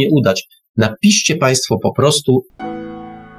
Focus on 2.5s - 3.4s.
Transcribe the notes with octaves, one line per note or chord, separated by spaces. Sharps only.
A2 E3 B3 F#5